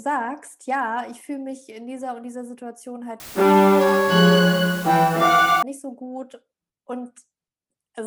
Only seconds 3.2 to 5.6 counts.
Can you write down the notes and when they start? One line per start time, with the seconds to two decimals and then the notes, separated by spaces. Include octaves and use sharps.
3.37 G3 D4
3.78 C#5
4.08 F3 G#3 F#6
4.86 E3 G5
5.21 F5 F#5 D6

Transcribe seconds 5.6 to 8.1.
nicht so gut und es